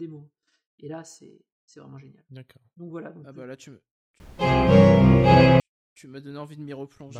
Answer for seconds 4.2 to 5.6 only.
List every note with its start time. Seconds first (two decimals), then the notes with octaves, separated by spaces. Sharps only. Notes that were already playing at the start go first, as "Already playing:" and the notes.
4.40 C2 C3 F3 G#4 C5
4.68 G2 E3 A#4 C#5
4.97 C2 C3 F3
5.24 F2 C3 E3 G#4 C5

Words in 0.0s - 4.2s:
démo. Et là, c'est c'est vraiment génial. D'accord. Donc voilà. Donc, Ah bah là, tu me,